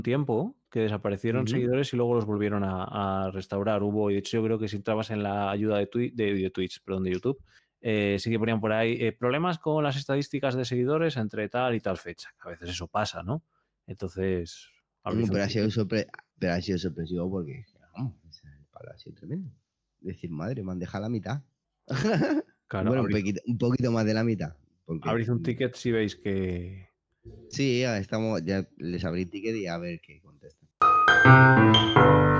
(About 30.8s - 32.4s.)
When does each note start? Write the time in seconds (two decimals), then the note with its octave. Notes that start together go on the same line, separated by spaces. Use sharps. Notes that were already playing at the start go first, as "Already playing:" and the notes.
30.82 D#6
31.08 G6
31.25 C3
31.57 A2
31.74 G7
31.96 G1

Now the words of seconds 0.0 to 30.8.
tiempo que desaparecieron seguidores y luego los volvieron a, restaurar. Hubo, y de hecho yo creo que si entrabas en la ayuda de, de, Twitch, perdón, de YouTube, eh, sí que ponían por ahí eh, problemas con las estadísticas de seguidores entre tal y tal fecha. A veces eso pasa, ¿no? Entonces... pero, ha sido sorpresivo porque ha sido tremendo. Decir, madre, me han dejado la mitad. bueno, un poquito, más de la mitad. Abrís un ticket si veis que, Sí, ya estamos, ya les abrí ticket y a ver qué contestan.